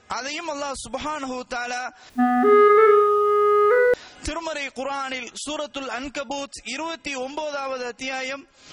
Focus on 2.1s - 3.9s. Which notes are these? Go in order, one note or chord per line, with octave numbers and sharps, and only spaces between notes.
B3
G#4
G#4
A4
G#4
B4